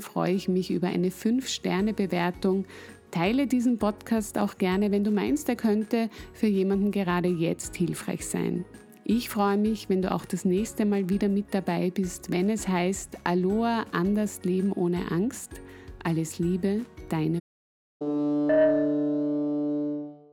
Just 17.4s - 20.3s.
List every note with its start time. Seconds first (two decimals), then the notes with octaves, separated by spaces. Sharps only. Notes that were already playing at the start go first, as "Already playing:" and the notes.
18.01 D3
18.49 D#5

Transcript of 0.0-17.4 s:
freue ich mich über eine 5-Sterne-Bewertung. Teile diesen Podcast auch gerne, wenn du meinst, er könnte für jemanden gerade jetzt hilfreich sein. Ich freue mich, wenn du auch das nächste Mal wieder mit dabei bist, wenn es heißt Aloha, anders leben ohne Angst. Alles Liebe, deine